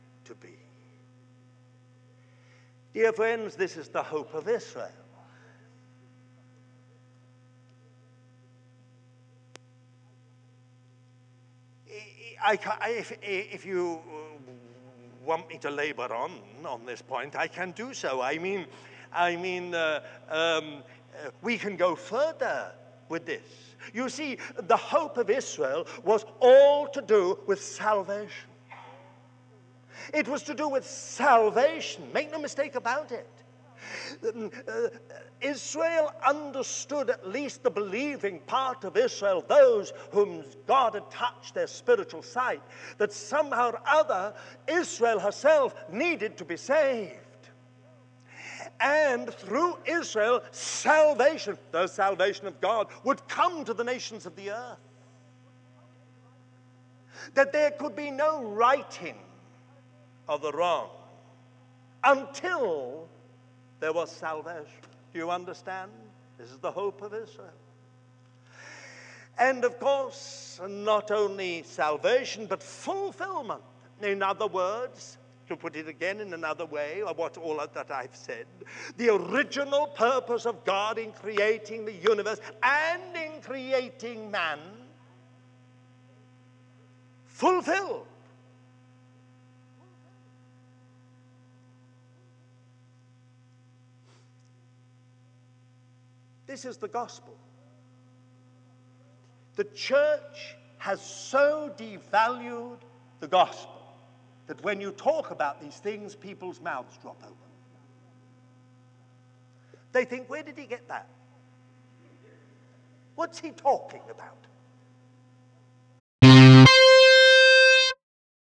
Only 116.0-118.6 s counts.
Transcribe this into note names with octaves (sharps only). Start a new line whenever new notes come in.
C3
C5